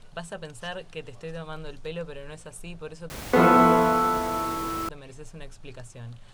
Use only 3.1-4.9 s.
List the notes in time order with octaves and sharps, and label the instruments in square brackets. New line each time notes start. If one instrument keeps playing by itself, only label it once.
[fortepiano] F3 B3 [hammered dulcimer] E4 A4 C#6